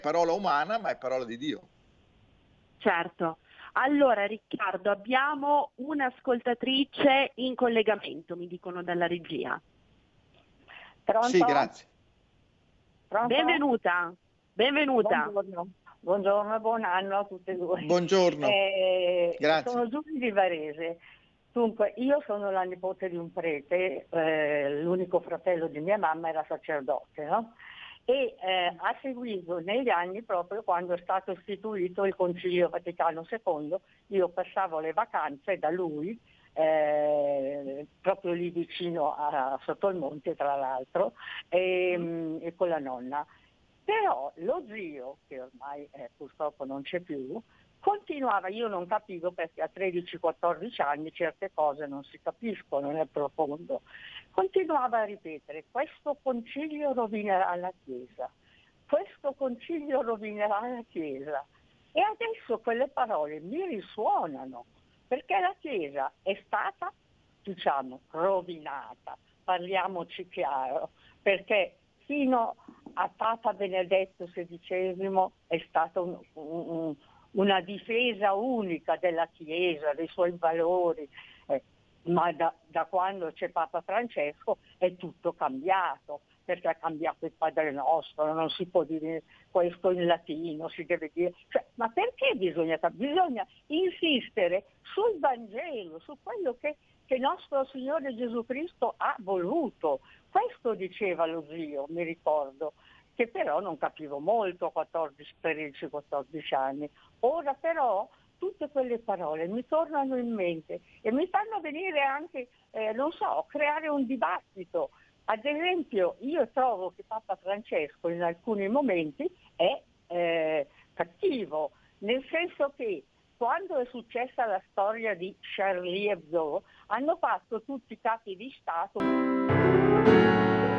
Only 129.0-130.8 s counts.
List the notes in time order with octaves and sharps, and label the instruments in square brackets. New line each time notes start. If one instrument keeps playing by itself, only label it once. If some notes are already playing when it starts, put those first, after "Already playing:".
Already playing: [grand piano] G3 C4 E4
[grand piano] C2 C3 E3 [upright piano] A4
[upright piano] F#4
G4
G#4
A4
[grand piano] A2 F#3 A3 C#4 F#4 [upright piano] A#4
[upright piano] B4